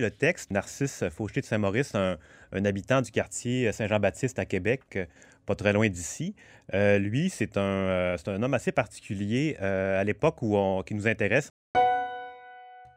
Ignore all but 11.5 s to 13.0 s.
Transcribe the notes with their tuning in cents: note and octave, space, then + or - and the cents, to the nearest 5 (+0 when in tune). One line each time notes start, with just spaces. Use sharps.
B4 +0 F#5 +0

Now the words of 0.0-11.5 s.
Le texte, Narcisse Fauché de Saint-Maurice, un, un habitant du quartier Saint-Jean-Baptiste à Québec, euh, pas très loin d'ici. Euh, lui, c'est un, euh, homme assez particulier à l'époque où on- qui nous intéresse,